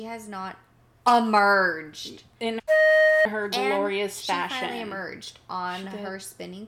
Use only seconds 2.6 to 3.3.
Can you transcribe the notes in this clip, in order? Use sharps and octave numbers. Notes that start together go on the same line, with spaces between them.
D#5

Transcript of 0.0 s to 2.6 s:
has not emerged. in